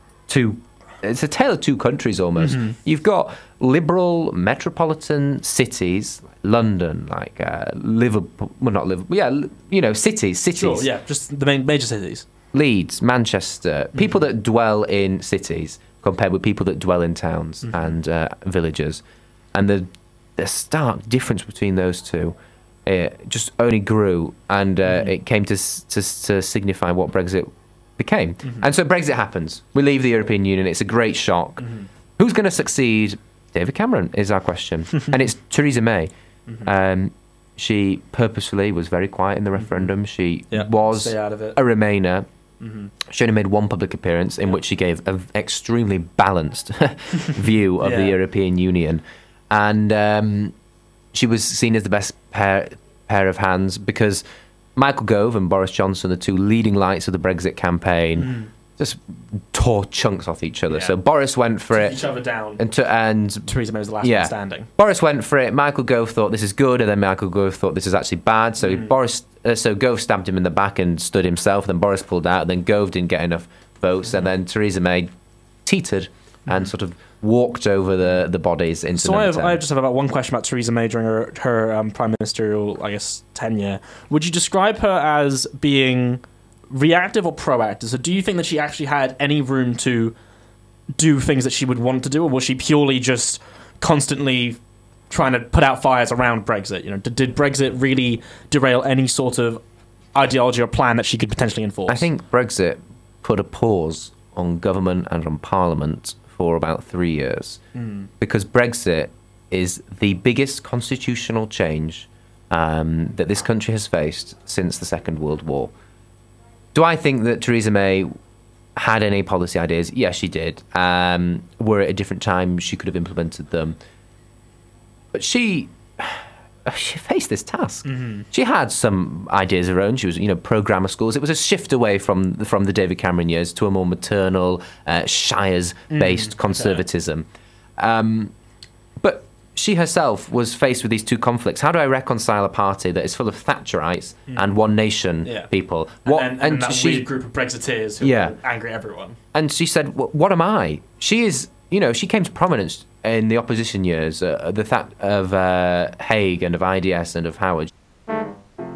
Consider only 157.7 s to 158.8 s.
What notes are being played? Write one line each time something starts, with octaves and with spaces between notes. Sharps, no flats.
G1 G2 D#3 G#3 A3
C3 F3 A3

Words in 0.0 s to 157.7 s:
two. It's a tale of two countries almost. Mm-hmm. You've got liberal metropolitan cities, London, like uh, Liverpool. Well, not Liverpool. Yeah, you know, cities, cities. Sure, yeah, just the main major cities. Leeds, Manchester, people that dwell in cities compared with people that dwell in towns and uh, villages, and the the stark difference between those two uh, just only grew, and uh, it came to, to to signify what Brexit became. And so Brexit happens. We leave the European Union. It's a great shock. Who's going to succeed? David Cameron is our question, and it's Theresa May. Um, she purposefully was very quiet in the referendum. She Yeah, was stay out of it. a Remainer. She only made one public appearance in which she gave an extremely balanced view of the European Union, and um, she was seen as the best pair pair of hands because Michael Gove and Boris Johnson, the two leading lights of the Brexit campaign, just tore chunks off each other. Yeah. So Boris went for Took it, each other down. and to, and Theresa May was the last Yeah. one standing. Boris went for it. Michael Gove thought this is good, and then Michael Gove thought this is actually bad. So Mm. Boris, uh, so Gove stabbed him in the back and stood himself. Then Boris pulled out. Then Gove didn't get enough votes, Mm. and then Theresa May teetered and sort of walked over the the bodies into. So I have, I just have about one question about Theresa May during her, her um, prime ministerial, I guess, tenure. Would you describe her as being reactive or proactive? So do you think that she actually had any room to do things that she would want to do, or was she purely just constantly trying to put out fires around Brexit? You know, did, did Brexit really derail any sort of ideology or plan that she could potentially enforce? I think Brexit put a pause on government and on Parliament for about three years because Brexit is the biggest constitutional change um, that this country has faced since the Second World War. Do I think that Theresa May had any policy ideas? Yes, she did. Um, were at a different time, she could have implemented them. But she she faced this task. She had some ideas of her own. She was, you know, pro grammar schools. It was a shift away from from the David Cameron years to a more maternal, uh, Shires-based conservatism. Um, but she herself was faced with these two conflicts. How do I reconcile a party that is full of Thatcherites and One Nation Yeah. people? and, then, and, then that she weird group of Brexiteers who Yeah. angry at everyone. and she said, "What am I?" She is, you know, she came to prominence in the opposition years, uh, the that of uh, Hague and of IDS and of Howard.